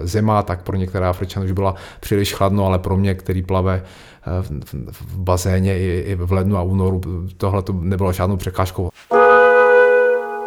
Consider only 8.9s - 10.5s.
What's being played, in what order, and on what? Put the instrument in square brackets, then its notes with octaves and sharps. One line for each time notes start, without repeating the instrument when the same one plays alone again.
[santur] A#3 G#4 D#6 [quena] B4